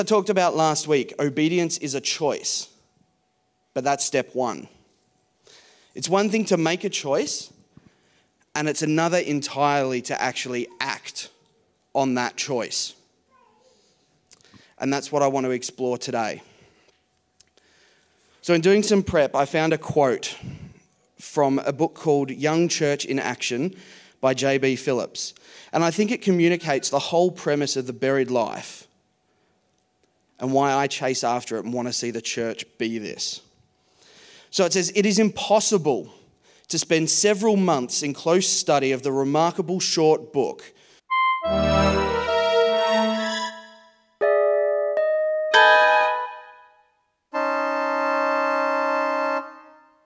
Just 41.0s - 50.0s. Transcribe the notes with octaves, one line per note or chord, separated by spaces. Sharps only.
C6
D#2 G3 E5 E6
A#4 B4
E5
A3 A#5
B5 G#6 A6
G#4 D5 E5
D#5
A4 B4 D#5 G#5 A5 G6 G#6
C#4 D#4 A5 C6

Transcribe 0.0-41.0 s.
talked about last week, obedience is a choice, but that's step one. It's one thing to make a choice, and it's another entirely to actually act on that choice. And that's what I want to explore today. So, in doing some prep, I found a quote from a book called Young Church in Action by J.B. Phillips. And I think it communicates the whole premise of the buried life and why I chase after it and want to see the church be this. So it says, It is impossible to spend several months in close study of the remarkable short book,